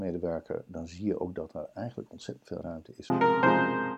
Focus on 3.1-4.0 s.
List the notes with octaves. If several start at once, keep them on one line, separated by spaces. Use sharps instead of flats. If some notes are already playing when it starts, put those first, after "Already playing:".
Already playing: C3 F3 G#3
A#4
C3 F3 G#3 C5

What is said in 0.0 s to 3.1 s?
medewerker, dan zie je ook dat er eigenlijk ontzettend veel ruimte is